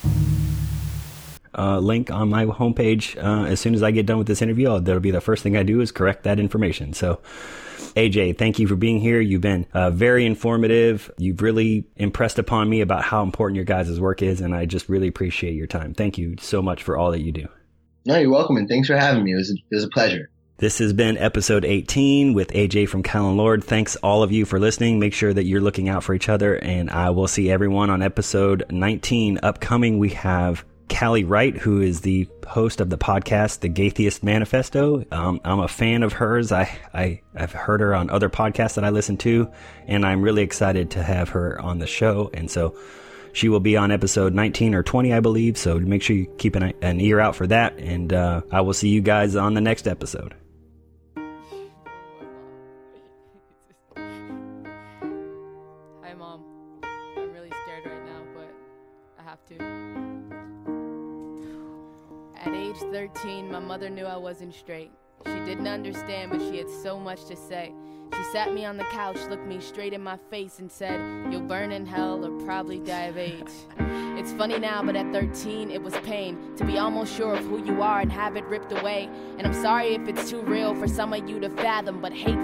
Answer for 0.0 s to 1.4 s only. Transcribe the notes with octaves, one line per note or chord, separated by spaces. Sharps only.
C#2 G#2 D3 D#3